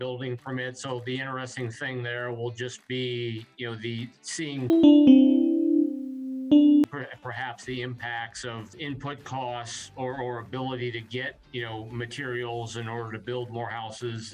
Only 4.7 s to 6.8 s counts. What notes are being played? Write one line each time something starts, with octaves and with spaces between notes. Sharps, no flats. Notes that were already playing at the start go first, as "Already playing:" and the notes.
Already playing: E4
D4
C4
D4